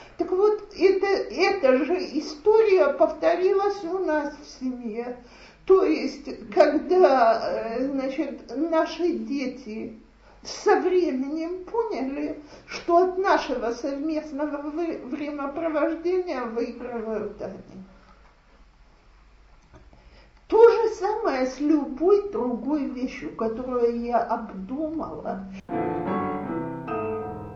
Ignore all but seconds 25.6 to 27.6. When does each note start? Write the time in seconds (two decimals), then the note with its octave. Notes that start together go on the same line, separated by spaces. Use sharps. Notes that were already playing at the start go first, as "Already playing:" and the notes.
25.69 F2 A#2 D3 E3 F3
26.05 F#2 D3 G3 C#5
26.43 C3 E3
26.87 G#2 A3 F5 D#6 G6 E7
27.18 E1 G#2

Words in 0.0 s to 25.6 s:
Так вот, это, эта же история повторилась у нас в семье. То есть, когда, э, значит, наши дети со временем поняли, что от нашего совместного времяпровождения выигрывают они. То же самое с любой другой вещью, которую я обдумала